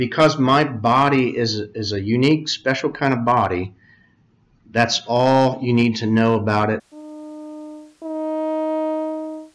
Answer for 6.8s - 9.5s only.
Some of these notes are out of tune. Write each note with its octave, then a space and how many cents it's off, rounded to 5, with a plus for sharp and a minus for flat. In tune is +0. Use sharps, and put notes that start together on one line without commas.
D#4 -40
D#4 +10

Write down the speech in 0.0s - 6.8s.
because my body is, is a unique, special kind of body, that's all you need to know about it,